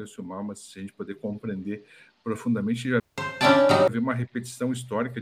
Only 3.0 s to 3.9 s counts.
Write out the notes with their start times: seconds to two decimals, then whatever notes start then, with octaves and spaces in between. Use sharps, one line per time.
3.18 C5
3.41 C#4 D4 E4 D5 G5 A5
3.69 F#3 G3 D#4